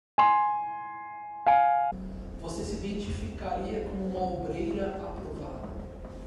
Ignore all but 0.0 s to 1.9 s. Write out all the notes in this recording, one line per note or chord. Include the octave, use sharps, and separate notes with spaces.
G#5 C6
F5 G#5